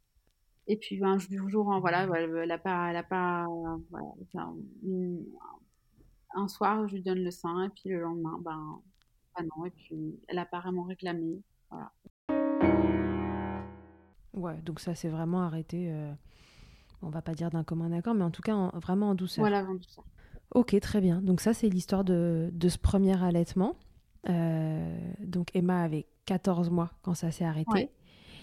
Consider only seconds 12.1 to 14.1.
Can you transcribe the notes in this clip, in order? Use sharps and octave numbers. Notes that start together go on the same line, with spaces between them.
C#4 D#4
E2 A#2 G3 D#4 E4 C#7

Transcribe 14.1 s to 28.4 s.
Ouais, donc ça s'est vraiment arrêté. Euh, on va pas dire d'un commun accord, mais en tout cas vraiment en douceur. Voilà, en douceur. Ok, très bien. Donc ça, c'est l'histoire de, de, ce premier allaitement. Euh, donc Emma avait 14 mois quand ça s'est arrêté.